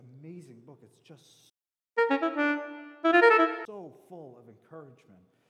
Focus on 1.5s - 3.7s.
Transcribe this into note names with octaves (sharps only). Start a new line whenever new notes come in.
A#4
C#4
E4
D4
E4
F4
A#4
A4
E4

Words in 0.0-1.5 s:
amazing book. It's just